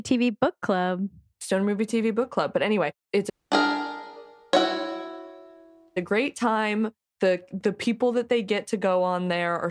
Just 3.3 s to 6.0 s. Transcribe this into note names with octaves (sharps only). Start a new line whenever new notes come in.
D4 G#4 A#4
E4 F#4 C#5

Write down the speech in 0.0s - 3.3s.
TV book club. Stoner Movie TV Book Club. But anyway, it's